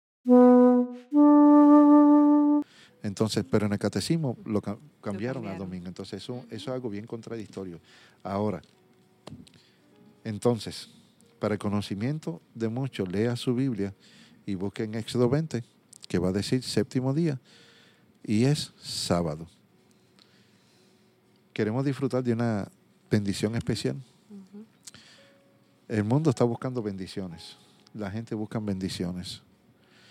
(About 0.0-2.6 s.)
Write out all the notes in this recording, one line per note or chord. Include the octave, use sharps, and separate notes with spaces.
B3
D4